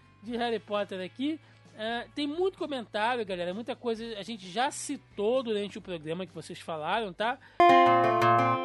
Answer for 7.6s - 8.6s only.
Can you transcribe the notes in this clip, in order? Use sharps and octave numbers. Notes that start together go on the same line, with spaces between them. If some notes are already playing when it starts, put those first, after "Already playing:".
Already playing: F4
C4
A#2
A3
A#2
C4